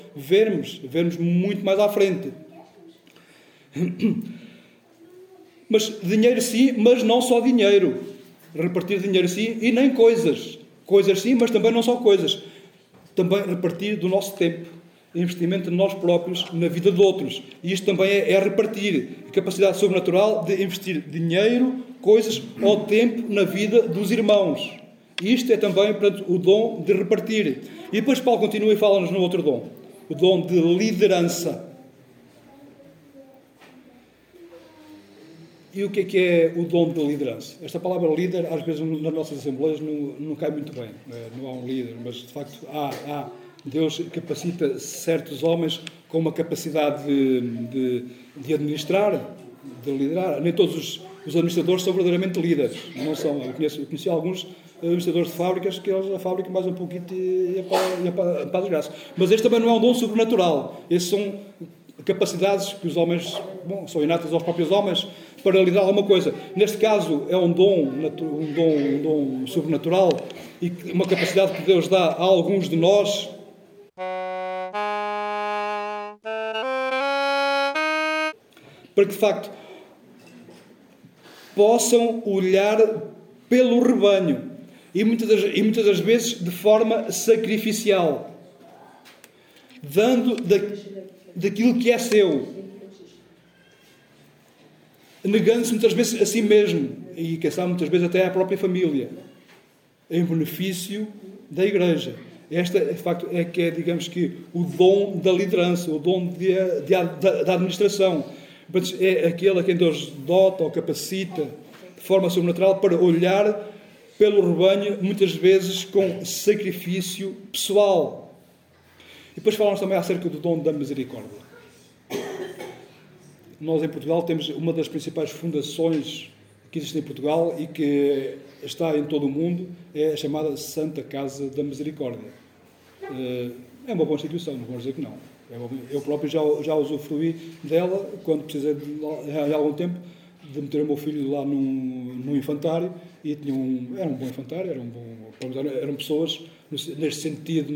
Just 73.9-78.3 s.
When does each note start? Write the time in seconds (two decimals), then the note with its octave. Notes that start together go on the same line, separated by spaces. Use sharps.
73.99 F#3
74.74 G#3
76.25 A3
76.54 A3
76.63 C4
76.91 C4
77.01 C#4
77.75 D#4